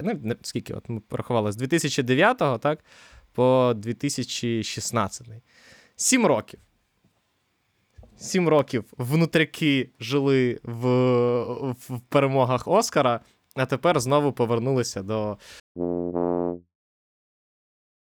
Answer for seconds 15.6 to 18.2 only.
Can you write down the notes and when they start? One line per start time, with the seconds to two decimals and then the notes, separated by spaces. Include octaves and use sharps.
15.77 F2
16.13 F2